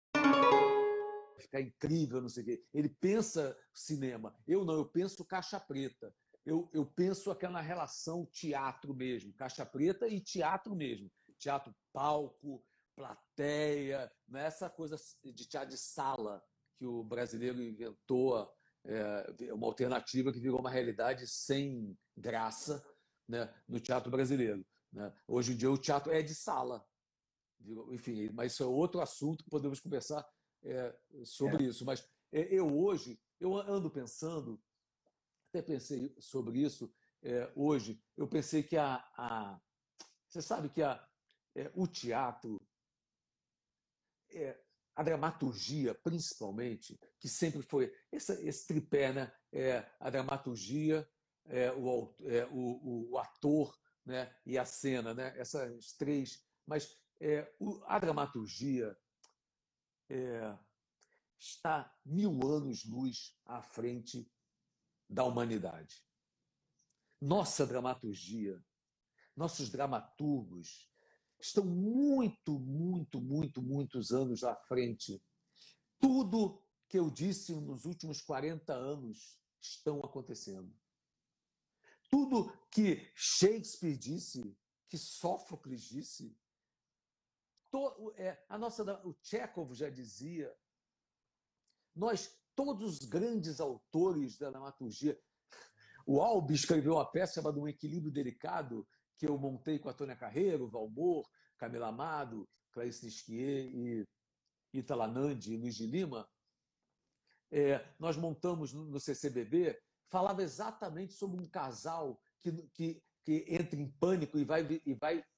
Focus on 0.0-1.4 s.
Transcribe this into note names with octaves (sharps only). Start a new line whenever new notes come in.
D4
C#4
C#5
B4
G#4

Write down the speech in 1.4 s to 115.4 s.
ficar incrível, não sei o quê. Ele pensa cinema. Eu não, eu penso caixa preta. Eu, eu penso aquela relação teatro mesmo, caixa preta e teatro mesmo. Teatro palco, plateia, não é essa coisa de teatro de sala que o brasileiro inventou, é, uma alternativa que virou uma realidade sem graça né, no teatro brasileiro. Né? Hoje em dia o teatro é de sala. Enfim, mas isso é outro assunto que podemos conversar é, sobre é. isso. Mas é, eu hoje, eu ando pensando, até pensei sobre isso é, hoje, eu pensei que a, a você sabe que a, é, o teatro, é, a dramaturgia, principalmente, que sempre foi esse, tripé, né? É, a dramaturgia, é, o, é, o, o, ator né? e a cena, né? essas três. Mas é, o, a dramaturgia é, está mil anos-luz à frente da humanidade. Nossa dramaturgia, nossos dramaturgos, estão muito, muito, muito, muitos anos à frente. Tudo que eu disse nos últimos 40 anos estão acontecendo. Tudo que Shakespeare disse, que Sófocles disse, to, é, a nossa, o Chekhov já dizia, nós, todos os grandes autores da dramaturgia, o Albi escreveu uma peça chamada Um Equilíbrio Delicado, que eu montei com a Tônia Carreiro, Valmor, Camila Amado, Clarice Nisquier e Italanandi e Luiz de Lima, é, nós montamos no CCBB, falava exatamente sobre um casal que, que, que entra em pânico e vai, e vai